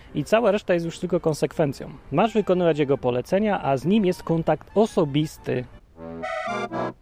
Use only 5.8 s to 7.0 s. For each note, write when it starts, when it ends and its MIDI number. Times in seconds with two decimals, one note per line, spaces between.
5.93 6.21 40
6.23 6.47 75
6.23 6.47 76
6.23 6.47 78
6.47 6.65 47
6.47 6.65 56
6.47 6.65 58
6.47 6.65 77
6.47 6.65 86
6.71 6.89 47
6.71 6.89 51
6.71 6.89 54
6.71 6.89 56
6.71 6.89 58
6.71 6.89 64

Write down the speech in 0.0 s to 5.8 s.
I cała reszta jest już tylko konsekwencją. Masz wykonywać Jego polecenia, a z Nim jest kontakt osobisty.